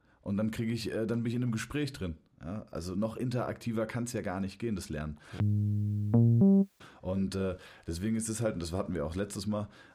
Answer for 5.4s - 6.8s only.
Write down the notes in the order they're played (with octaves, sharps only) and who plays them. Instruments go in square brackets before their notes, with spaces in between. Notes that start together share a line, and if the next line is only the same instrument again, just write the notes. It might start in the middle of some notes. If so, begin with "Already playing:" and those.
Already playing: [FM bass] G#2
A#2
G3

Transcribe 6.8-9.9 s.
Und äh, deswegen ist es halt, und das hatten wir auch letztes Mal,